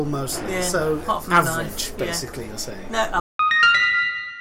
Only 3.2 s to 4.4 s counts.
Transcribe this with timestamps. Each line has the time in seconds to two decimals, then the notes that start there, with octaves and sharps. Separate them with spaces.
3.39 D#6
3.51 A#6
3.63 F6
3.75 B6